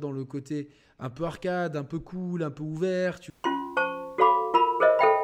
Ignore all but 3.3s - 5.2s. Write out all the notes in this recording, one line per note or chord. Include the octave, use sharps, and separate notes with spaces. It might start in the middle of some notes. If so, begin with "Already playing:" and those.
C#4 F4 C6
C5 A5 C#6
F#4 A4 C#5 F5 B5 D6
F4 A#4 B5
G#4 A#4 C5 C#5 D#5 E5
A4 E5 G5 B5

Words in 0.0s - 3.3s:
dans le côté un peu arcade, un peu cool, un peu ouvert, tu